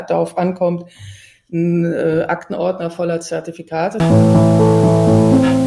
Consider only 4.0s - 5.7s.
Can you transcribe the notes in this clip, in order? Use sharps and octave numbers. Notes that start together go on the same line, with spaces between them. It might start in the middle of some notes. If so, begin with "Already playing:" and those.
Already playing: E3
A2
E3
A3
E3
A2
C4